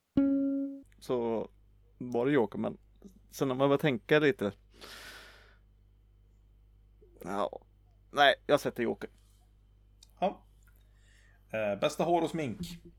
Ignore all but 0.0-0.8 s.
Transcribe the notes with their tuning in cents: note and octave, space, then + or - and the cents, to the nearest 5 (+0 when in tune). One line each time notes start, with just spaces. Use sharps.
C#4 -10